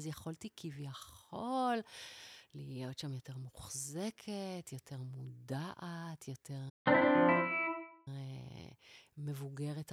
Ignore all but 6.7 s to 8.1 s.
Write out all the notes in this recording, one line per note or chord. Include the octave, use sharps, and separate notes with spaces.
C4 D4
E4
D4
F3
E4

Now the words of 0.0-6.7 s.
אז יכולתי כביכול להיות שם יותר מוחזקת, יותר מודעת, יותר